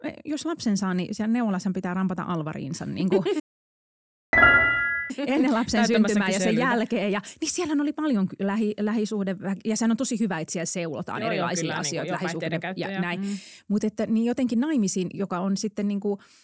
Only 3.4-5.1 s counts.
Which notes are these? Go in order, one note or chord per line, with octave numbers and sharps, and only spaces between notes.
F6 G#6 B6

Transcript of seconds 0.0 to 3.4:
jos lapsen saa, niin siellä neuvolassa pitää rampata alvariinsa niin kuin